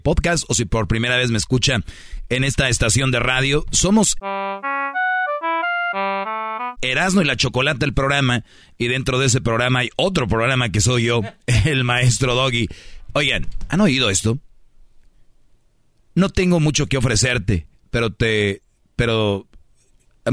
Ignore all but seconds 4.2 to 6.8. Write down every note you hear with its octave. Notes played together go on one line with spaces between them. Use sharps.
G3
C#4
F#5
D5
E4
F5
G3
A3
B3